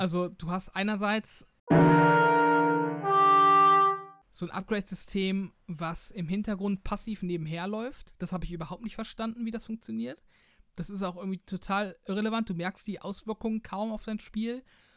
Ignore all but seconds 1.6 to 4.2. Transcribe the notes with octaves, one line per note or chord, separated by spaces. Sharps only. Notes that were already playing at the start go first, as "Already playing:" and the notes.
D3 E3 A#4
G4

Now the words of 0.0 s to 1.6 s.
Also du hast einerseits